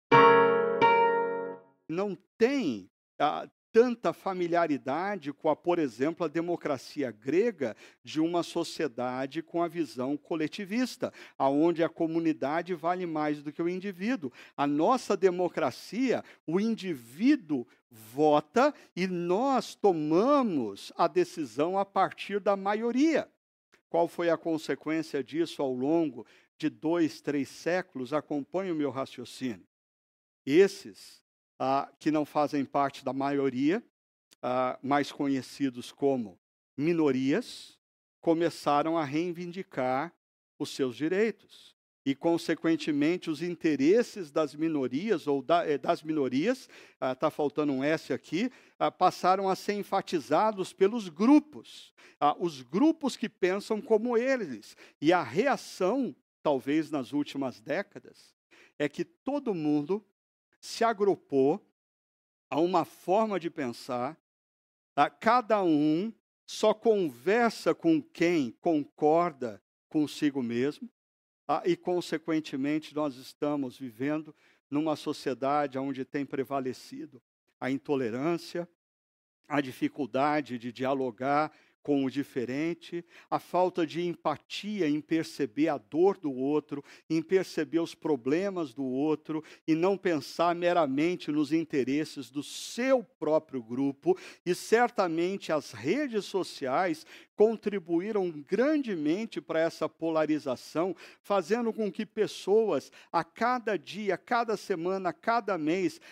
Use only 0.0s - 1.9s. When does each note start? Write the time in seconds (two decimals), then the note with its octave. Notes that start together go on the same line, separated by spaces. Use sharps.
0.11 C#3 F#3 A3 C#4 A#4
0.82 A#4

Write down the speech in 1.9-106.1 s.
não tem uh, tanta familiaridade com a, por exemplo, a democracia grega de uma sociedade com a visão coletivista, aonde a comunidade vale mais do que o indivíduo. A nossa democracia, o indivíduo vota e nós tomamos a decisão a partir da maioria. Qual foi a consequência disso ao longo de dois, três séculos? Acompanhe o meu raciocínio. Esses ah, que não fazem parte da maioria, ah, mais conhecidos como minorias, começaram a reivindicar os seus direitos. E, consequentemente, os interesses das minorias, ou da, eh, das minorias, está ah, faltando um S aqui, ah, passaram a ser enfatizados pelos grupos, ah, os grupos que pensam como eles. E a reação, talvez nas últimas décadas, é que todo mundo se agrupou a uma forma de pensar, a cada um só conversa com quem concorda consigo mesmo, e, consequentemente, nós estamos vivendo numa sociedade onde tem prevalecido a intolerância, a dificuldade de dialogar com o diferente, a falta de empatia em perceber a dor do outro, em perceber os problemas do outro e não pensar meramente nos interesses do seu próprio grupo. E certamente as redes sociais contribuíram grandemente para essa polarização, fazendo com que pessoas a cada dia, a cada semana, a cada mês